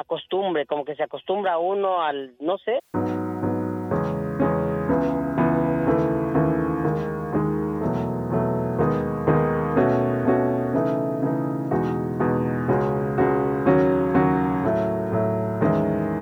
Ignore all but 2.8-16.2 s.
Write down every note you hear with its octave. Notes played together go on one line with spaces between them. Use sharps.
G#2 F#3 B3
G#2 F#3 B3
E2 C#3 G#3 C#4
E2 C#3 G#3 C#4
C#2 C#3 E3 B3
C#2 C#3 E3 B3
D#2 C#3 E3 A3 E4
D#2 C#3 E3 A3 E4
D#2 D#3 G#3
D#2 D#3 G#3
E2 B2 F#3 A3
E2 B2 F#3 A3
D#2 D#3 G#3 B3 D#4
D#2 D#3 G#3 B3 D#4
B2 A3 C#4 F#4
B2 A3 C#4 F#4
C#3 E3 A3 D#4
C#3 E3 A3 D#4
E2 B2 G#3 D#4 F#4
E2 B2 G#3 D#4 F#4
C#2 C#3 G#3 C#4 F#4
C#2 C#3 G#3 C#4 F#4
D#2 C#3 F#3 C#4 F#4
D#2 C#3 F#3 C#4 F#4
A2 F#3 A3 E4
A2 F#3 A3 E4
E2 D#3 G#3 C#4 E4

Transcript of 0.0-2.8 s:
costumbre, como que se acostumbra uno al, no sé.